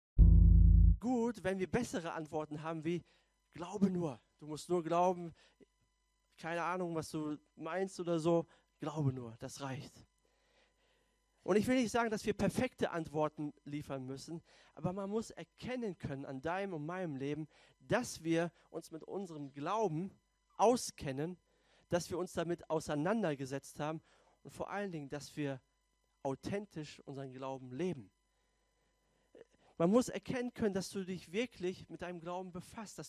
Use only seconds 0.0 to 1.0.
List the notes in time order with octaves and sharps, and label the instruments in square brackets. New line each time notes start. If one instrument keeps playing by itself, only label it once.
[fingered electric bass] G#1 E2